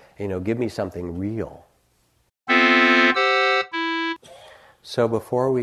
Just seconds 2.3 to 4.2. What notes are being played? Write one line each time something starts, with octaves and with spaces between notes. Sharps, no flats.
B3 C4 F4 A4 C5 E5
G4 C5 F#5 E6
E4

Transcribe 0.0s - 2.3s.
You know, give me something real.